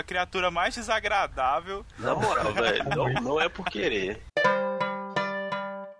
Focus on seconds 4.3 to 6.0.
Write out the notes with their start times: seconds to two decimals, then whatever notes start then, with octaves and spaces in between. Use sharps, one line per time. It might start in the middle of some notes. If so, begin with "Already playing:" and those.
4.37 D5
4.44 G3 C5
4.80 G3
5.16 G3 D5
5.52 G3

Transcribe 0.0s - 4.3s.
A criatura mais desagradável. Na moral, velho, não, não é por querer.